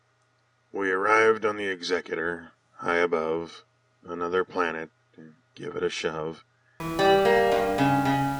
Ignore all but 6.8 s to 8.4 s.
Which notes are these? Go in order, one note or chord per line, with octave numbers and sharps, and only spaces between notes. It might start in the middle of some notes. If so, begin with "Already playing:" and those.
Already playing: E3
G3
A#3
G2
C#3
C#3